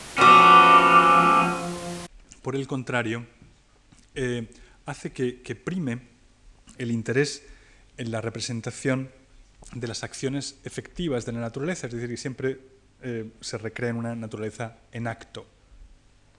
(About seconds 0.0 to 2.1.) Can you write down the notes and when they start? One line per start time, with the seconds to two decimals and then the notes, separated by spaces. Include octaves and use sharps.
0.18 F3 B3 C#4 F#4 A4 D6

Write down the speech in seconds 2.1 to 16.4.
por el contrario, eh, hace que, prime el interés en la representación de las acciones efectivas de la naturaleza, es decir, que siempre eh, se recrea en una naturaleza en acto.